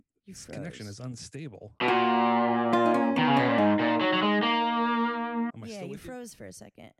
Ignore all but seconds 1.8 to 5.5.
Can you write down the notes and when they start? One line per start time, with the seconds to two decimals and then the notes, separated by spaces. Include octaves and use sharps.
1.81 B2
1.88 A#2 F#4
2.73 F4
2.86 D#4
2.94 C#4
3.16 D#3 B3
3.27 C#3
3.37 B2 C#4
3.48 A#2
3.57 G#2 D#4
3.79 A#2
4.01 F#3
4.13 F#3
4.22 G#3
4.43 A#3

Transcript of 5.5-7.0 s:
Am I yeah, still you froze for a second.